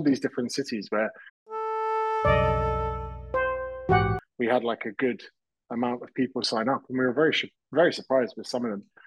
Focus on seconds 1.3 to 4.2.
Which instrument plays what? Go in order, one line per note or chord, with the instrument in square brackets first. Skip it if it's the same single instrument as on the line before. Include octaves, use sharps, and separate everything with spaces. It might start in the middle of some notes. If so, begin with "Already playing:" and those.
[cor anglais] A4
[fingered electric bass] B1 F2 C#3 [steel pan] D5 D#5
[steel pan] C5
[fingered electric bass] A#1 G#2 E3 [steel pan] F#4 G4 F#5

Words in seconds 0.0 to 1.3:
these different cities where